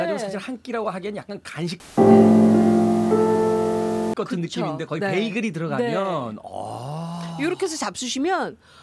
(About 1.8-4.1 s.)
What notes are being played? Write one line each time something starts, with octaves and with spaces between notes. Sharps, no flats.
A#1 A2 F3 G4
F4
A4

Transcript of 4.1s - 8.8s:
같은 그쵸. 느낌인데 거의 네. 베이글이 들어가면 어. 이렇게 해서 잡수시면